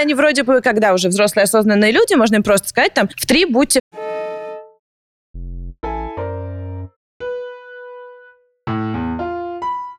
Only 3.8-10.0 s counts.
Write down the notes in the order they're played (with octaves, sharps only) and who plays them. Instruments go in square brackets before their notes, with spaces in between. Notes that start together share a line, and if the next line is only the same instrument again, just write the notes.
[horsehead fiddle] A4 D#5
[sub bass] F1
[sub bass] A1 [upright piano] E4 A4 G#5
[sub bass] F#2 [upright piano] A#4 C5 D5
[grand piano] B4
A2
E2
F4
B5